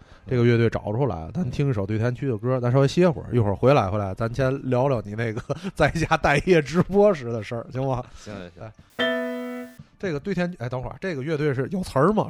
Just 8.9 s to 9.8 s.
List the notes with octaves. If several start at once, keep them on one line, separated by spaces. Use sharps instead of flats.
B3 E5 A6 G7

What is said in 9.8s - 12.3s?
这个堆填哎，等会儿这个乐队是有词儿吗？